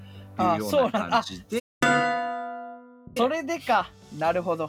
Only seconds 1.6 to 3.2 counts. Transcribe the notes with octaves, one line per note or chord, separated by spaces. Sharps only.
B3 F5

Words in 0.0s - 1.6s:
というような感じで。